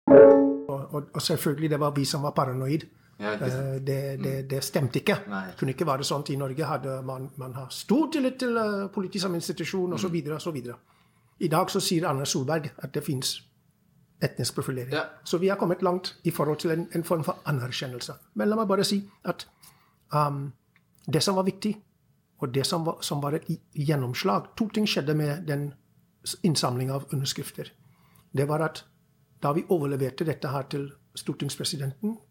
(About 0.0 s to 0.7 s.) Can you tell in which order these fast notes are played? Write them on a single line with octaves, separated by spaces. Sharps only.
C#4 C#5 G#4 A4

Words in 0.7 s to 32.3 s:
Og, og, og selvfølgelig, det var vi som var paranoid. Ja, ikke. Eh, Det, det, det stemte ikke. Nei. Det kunne ikke være sånn. I Norge hadde man, man har stor tillit til uh, politiet som institusjon osv. videre I dag så sier Anna Solberg at det fins etnisk profilering. Ja. Så vi har kommet langt i forhold til en, en form for anerkjennelse. Men la meg bare si at um, det som var viktig, og det som var, som var et gjennomslag To ting skjedde med den innsamlinga av underskrifter. Det var at da vi overleverte dette her til stortingspresidenten,